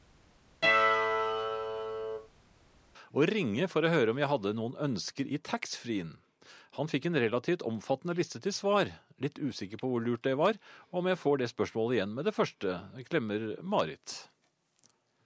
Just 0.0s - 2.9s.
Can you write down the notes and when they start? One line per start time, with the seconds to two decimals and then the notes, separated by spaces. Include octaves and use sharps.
0.62 A2 E5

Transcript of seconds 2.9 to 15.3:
å ringe for å høre om jeg hadde noen ønsker i taxfree-en. Han fikk en relativt omfattende liste til svar. Litt usikker på hvor lurt det var, og om jeg får det spørsmålet igjen med det første. Klemmer Marit.